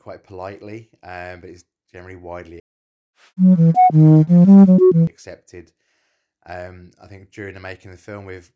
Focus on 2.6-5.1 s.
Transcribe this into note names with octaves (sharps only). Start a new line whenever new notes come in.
F#3
E3
F#5
D#3
F3
G3
F#3
F#4
E3